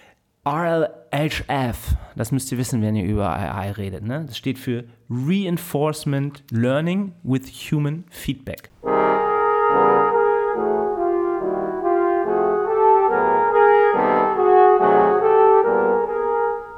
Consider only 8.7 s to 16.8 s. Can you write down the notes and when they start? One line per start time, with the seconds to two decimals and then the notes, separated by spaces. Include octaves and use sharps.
8.84 C3 D#3 G3 G#4 A#4
9.70 C#3 E3 G3 B3
10.11 G#4 A#4
10.54 A2 E3 A3 F#4 G#4
10.96 F4 G4
11.38 D#3 G3 A#3 E4 F#4
11.81 F4 G4
12.24 C3 F3 A3 F#4 G#4
12.66 G4 A4
13.08 A2 F#3 B3 G#4 A#4
13.51 G#4 A#4
13.93 C3 D#3 G3 B3 G4 A4
14.35 F#4 G#4
14.78 C3 D#3 F#3 A3 F#4 G#4
15.20 G4 A4
15.63 A#2 G3 B3 G#4 A#4
16.06 G#4 A#4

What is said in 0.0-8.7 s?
RLHF. Das müsst ihr wissen, wenn ihr über AI redet. Ne? Das steht für Reinforcement Learning with Human Feedback.